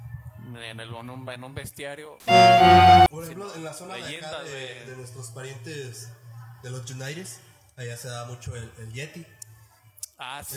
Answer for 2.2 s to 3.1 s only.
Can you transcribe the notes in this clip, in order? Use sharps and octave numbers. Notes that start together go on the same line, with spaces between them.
A#2 F#3 F5
F#2 F3 F#5